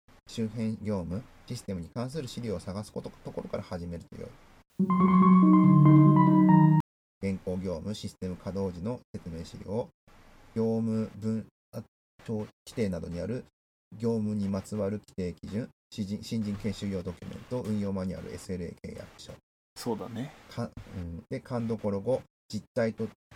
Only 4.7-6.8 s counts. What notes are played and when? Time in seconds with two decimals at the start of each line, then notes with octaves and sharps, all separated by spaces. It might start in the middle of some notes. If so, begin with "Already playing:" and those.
4.79 F#3
4.90 C6
5.00 F#3 C#6
5.08 C6
5.22 F#3 C#6
5.43 D#4
5.53 C6
5.64 D3
5.85 D#4 C6
6.06 F#3
6.16 B5
6.27 D#4
6.49 D#3 A#5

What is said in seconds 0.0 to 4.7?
周辺業務、システムに関する資料を探すことところから始めると良い。